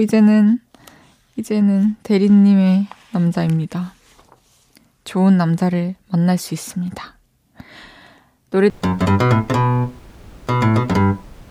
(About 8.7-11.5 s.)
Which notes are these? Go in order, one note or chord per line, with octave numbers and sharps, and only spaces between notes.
F#2
F#2
G2
B2
A2
C3
B2
B2
A2
B2
F#2
G2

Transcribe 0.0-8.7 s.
이제는. 이제는 대리님의 남자입니다. 좋은 남자를 만날 수 있습니다. 노래